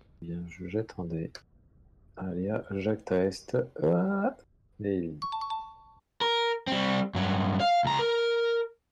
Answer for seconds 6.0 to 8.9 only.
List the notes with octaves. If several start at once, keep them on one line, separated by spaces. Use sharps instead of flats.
A#4
G3 C4
G2 F#3
F5
C#2 A#5
A#4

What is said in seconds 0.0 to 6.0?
Bien, je jette un dé. Allez, à Jacques Taest. Ah, et-